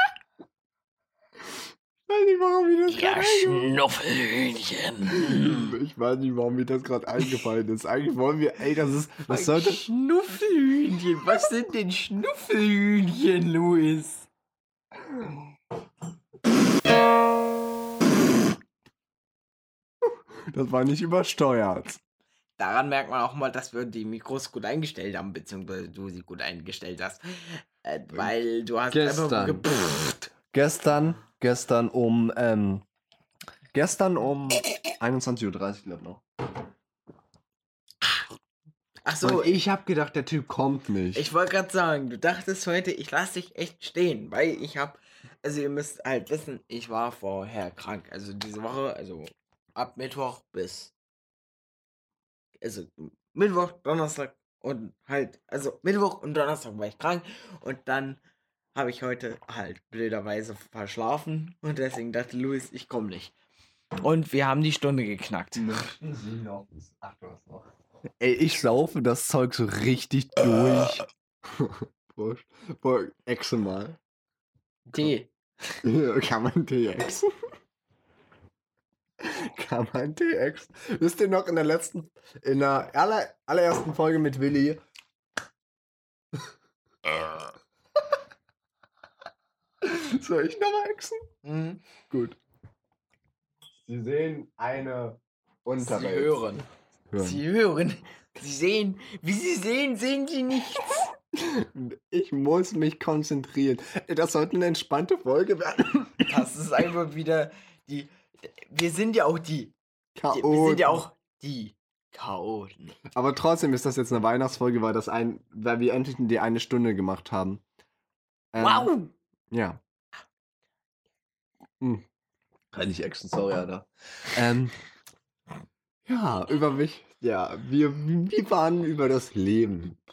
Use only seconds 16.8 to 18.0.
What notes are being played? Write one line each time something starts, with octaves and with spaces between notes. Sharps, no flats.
A#3 C#5 D#5 E5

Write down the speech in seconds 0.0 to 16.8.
Ich weiß nicht, warum mir das gerade eingefallen Schnuffelhühnchen. Ich weiß nicht, warum mir das gerade eingefallen ist. Eigentlich wollen wir, ey, das ist, das sollte, Schnuffelhühnchen. Was sind denn Schnuffelhühnchen, Luis?